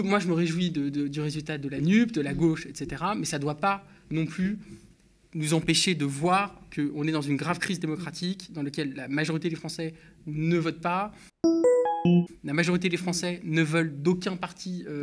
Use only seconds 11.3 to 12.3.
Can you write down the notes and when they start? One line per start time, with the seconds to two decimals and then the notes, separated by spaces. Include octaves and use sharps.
11.44 E4
11.64 B4
11.85 G#5
12.05 F3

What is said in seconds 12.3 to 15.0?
la majorité des Français ne veulent d'aucun parti